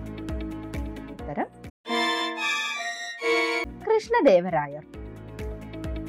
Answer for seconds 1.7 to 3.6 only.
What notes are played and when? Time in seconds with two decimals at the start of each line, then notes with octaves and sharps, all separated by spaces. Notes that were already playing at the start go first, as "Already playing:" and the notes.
1.90 A#3 E4 C6 A6
2.39 A5 D6 D#6 G#6 A6
2.76 F5 A#6 B6
3.21 E4 F4 A#4 C#6 C#7 D7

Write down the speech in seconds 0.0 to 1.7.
ഉത്തരം